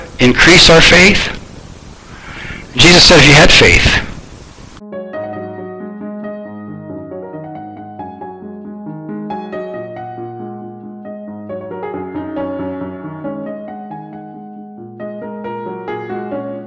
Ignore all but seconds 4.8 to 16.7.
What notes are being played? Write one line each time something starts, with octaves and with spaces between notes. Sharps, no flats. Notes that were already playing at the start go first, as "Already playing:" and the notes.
Already playing: G#3
F#3 C#5
G#2 D#5
F#5
F#3 D#5
F#3
G#3
G#3
G#3 D#5
G#2
D#3
F#2
F#3 C#5
A#4
D#3 D#5
F#5
G#2 F#5
G#3 F#5
F#2 G#5
F#3 G#5
G#3
G#3
D#3
G#3
F#3 G#5
F#3 D#5
A#2 D#5
A#2 F#5
A#2
G#3
A#2
G#3
G#3 D#5
G#2
F#3 C#5
C#5
F#3 A#4
G#4
F#2 G#4
F#2 D#4
F#2 C#4
F#2
F#2
D#3
G#3 C#4
G#3 D#5
G#3 F#5
D#3 G#5
G#3 F#5
G#3
G#3
A#2
G#3 D#5
G#3 A#4
A#2 A#4
F#3
A#2 G#4
G#3 F#4
A#2 C#4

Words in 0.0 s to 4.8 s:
increase our faith. Jesus said, you had faith,